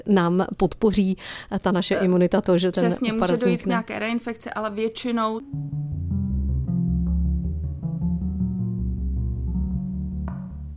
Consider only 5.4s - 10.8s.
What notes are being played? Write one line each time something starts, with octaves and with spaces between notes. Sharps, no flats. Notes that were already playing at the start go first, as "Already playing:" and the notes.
Already playing: C#4
D3
D3
F2
C3 G3
C#2
C3
C3 F3
C#2
C#2
C#3
D#2
C#3
C#3 E3
D#2 F3
D#2 F#3
A#2 F#3
A#2
C2
C2
A#2
C2
F3
D2 F#3
C#3
D2
D2
C#3
D2